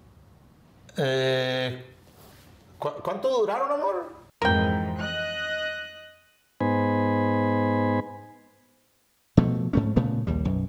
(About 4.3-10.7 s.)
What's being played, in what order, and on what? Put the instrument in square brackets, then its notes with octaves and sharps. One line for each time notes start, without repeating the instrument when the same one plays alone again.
[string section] F2 G#2 E3 [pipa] A#4 G5
[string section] D#5 F#6
[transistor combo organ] G#2 B3 D#4 C5 G#5 B5
[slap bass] B2 F3 A3
G#2 A3 C#4
A#2 C#3 A3 B3
A#1 D#2 G3
B1 F#2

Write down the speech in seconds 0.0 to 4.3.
Eh, ¿cu- ¿Cuánto duraron, amor?